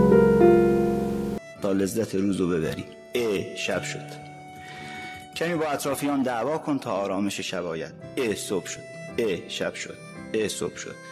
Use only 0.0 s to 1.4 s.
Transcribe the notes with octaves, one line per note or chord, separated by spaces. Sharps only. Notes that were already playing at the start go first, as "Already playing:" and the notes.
Already playing: C#2 C#3 F#3 B4
A#4
F4